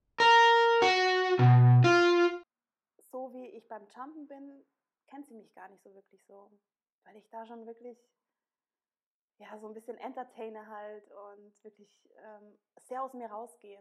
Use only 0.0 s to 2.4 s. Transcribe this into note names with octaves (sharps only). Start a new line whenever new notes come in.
A#4
F#4
B2
F4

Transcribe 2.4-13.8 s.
so wie ich beim Jumpen bin, kennt sie mich gar nicht so wirklich so. Weil ich da schon wirklich, ja, so ein bisschen entertaine halt und wirklich ähm, sehr aus mir rausgehe.